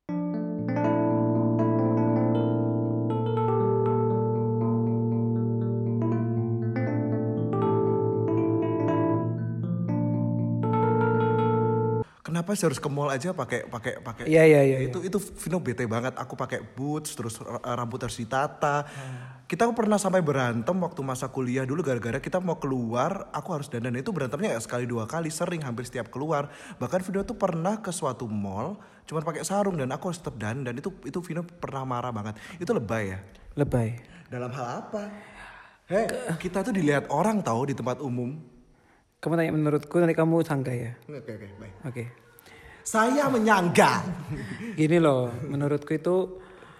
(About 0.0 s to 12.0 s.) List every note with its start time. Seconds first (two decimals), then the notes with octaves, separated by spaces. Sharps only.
0.09 F3 D4
0.34 A3
0.59 A#2
0.69 C4
0.76 D4
0.84 A3 E4
1.10 A#2
1.35 A#2
1.59 A3 E4
1.79 C4
1.85 A#2
1.97 D4
2.10 A#2
2.16 C4
2.35 A#2 A#4
2.60 A#2
2.85 A#2
3.10 A#2 A4
3.26 A#4
3.36 A#2 A4
3.48 G4
3.60 G3
3.86 A#2 A4
4.11 G3
4.36 A#2
4.61 A#2
4.87 A#2
5.12 A#2
5.36 G3
5.61 G3
5.87 A#2
6.02 E4
6.12 A3 F4
6.37 A2
6.62 A3
6.76 C4
6.86 A3 D4
7.12 A3
7.37 E3
7.53 G4
7.62 A2 A4
7.87 A2
8.13 A2
8.28 E4
8.38 A2 F4
8.62 A2 E4
8.80 D4
8.88 E3 E4
9.13 A#2
9.38 A3
9.63 F3
9.88 A#2 D4
10.13 A#2
10.39 A#2
10.63 A#2 A4
10.73 A4
10.83 A#4
10.89 A#2
11.01 A#4
11.14 A3
11.20 A4
11.38 A#2 A4
11.64 A#2